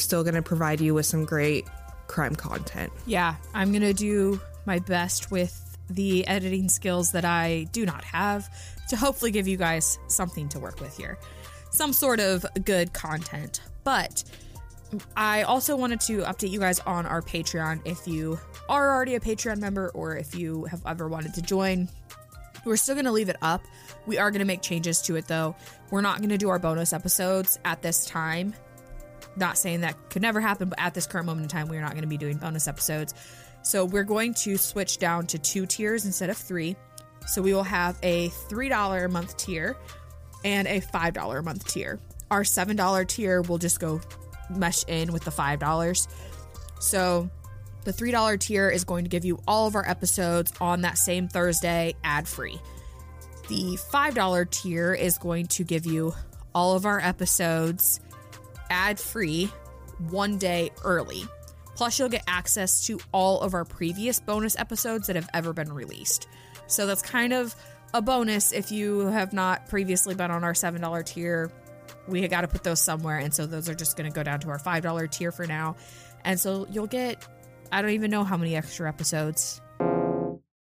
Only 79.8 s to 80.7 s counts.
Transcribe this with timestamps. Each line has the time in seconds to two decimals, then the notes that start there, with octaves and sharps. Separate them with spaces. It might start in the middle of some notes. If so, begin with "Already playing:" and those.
Already playing: E2 C#3 F3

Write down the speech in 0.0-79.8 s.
still going to provide you with some great crime content. Yeah, I'm going to do my best with the editing skills that I do not have to hopefully give you guys something to work with here. Some sort of good content. But I also wanted to update you guys on our Patreon if you are already a Patreon member or if you have ever wanted to join. We're still going to leave it up. We are going to make changes to it though. We're not going to do our bonus episodes at this time. Not saying that could never happen, but at this current moment in time, we are not going to be doing bonus episodes. So we're going to switch down to two tiers instead of three. So we will have a $3 a month tier and a $5 a month tier. Our $7 tier will just go mesh in with the $5. So the $3 tier is going to give you all of our episodes on that same Thursday ad free. The $5 tier is going to give you all of our episodes ad free one day early. Plus, you'll get access to all of our previous bonus episodes that have ever been released. So that's kind of a bonus if you have not previously been on our $7 tier. We got to put those somewhere. And so those are just going to go down to our $5 tier for now. And so you'll get, I don't even know how many extra episodes,